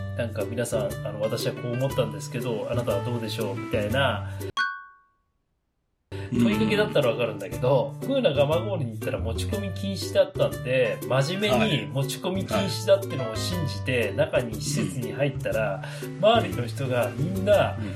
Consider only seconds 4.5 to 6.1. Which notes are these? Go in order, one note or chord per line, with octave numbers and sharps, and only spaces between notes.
C#6 F#6 G6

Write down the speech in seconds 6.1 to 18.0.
問いかけだったらわかるんだけど、クーナガマゴールに行ったら持ち込み禁止だったんで、真面目に持ち込み禁止だってのを信じて、中に施設に入ったら、周りの人がみんな、